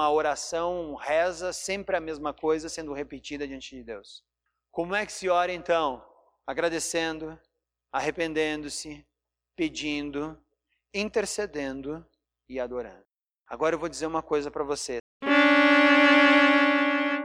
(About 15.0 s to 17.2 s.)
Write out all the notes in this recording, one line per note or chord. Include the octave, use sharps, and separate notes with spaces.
C#4 D4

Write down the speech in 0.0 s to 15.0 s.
a oração, reza, sempre a mesma coisa sendo repetida diante de Deus. Como é que se ora então? Agradecendo, arrependendo-se, pedindo, intercedendo e adorando. Agora eu vou dizer uma coisa para você.